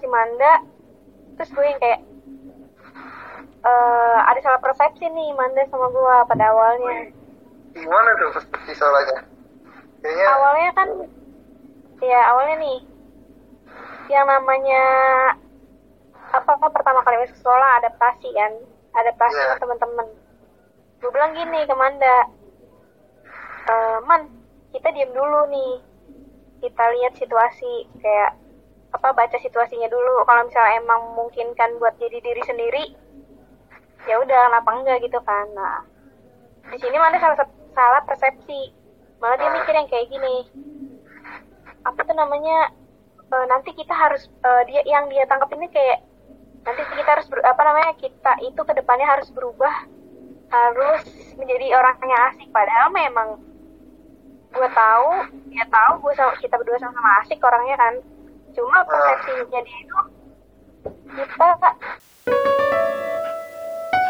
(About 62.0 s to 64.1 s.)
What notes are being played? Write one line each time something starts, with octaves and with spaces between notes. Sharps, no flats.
B4
C#5
C#5
D5
E5
F#5